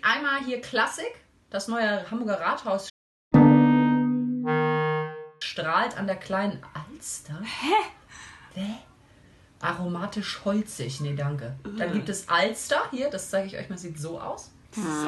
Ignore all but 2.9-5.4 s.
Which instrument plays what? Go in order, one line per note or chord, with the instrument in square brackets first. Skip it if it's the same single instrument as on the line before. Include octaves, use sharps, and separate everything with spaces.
[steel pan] D3 A#3 D4 [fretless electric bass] B3 [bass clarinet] D#4
[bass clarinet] D#3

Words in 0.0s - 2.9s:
einmal hier Klassik. Das neue Hamburger Rathaus